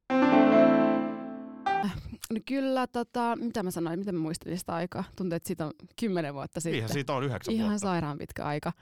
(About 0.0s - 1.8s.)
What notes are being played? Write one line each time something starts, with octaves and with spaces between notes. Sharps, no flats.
C4
D4
A3 C4
C4 E4
G4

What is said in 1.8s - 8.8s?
no kyllä, tota, mitä mä sanoin, mitä mä muistelin sitä aikaa? Tuntuu, että siitä on kymmenen vuotta sitten. Ihan siitä on yhdeksän Ihan vuotta. sairaan pitkä aika.